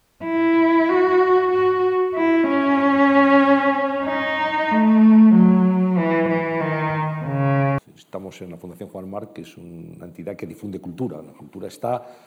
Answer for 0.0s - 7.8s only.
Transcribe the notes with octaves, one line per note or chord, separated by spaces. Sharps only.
E4
F#4
F#4
E4
C#4
D#4
A3
F#3
E3
E3
D#3
C#3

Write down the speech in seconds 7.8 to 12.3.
Estamos en la Fundación Juan Marc, que es una entidad que difunde cultura. La cultura está,